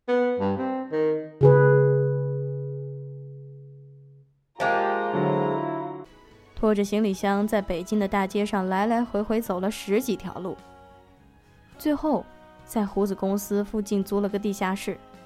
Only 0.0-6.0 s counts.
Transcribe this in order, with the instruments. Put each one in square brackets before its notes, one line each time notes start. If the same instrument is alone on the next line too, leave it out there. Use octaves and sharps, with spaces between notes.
[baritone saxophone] B3
G2
C4
D#3
[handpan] C#3 G#4 B4
[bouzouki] F3 G#3 A#3 [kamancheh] F4 A#5 [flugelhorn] G4
[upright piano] D3 F#3 [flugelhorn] E4